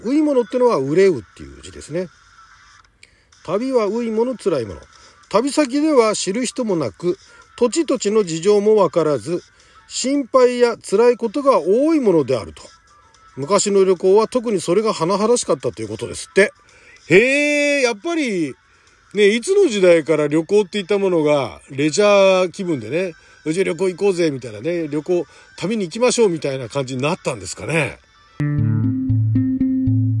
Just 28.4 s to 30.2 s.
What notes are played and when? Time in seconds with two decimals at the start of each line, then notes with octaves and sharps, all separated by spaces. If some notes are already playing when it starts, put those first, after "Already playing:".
Already playing: D3
28.58 A2
28.84 C4
29.09 A2
29.35 C4
29.60 C4
29.87 A2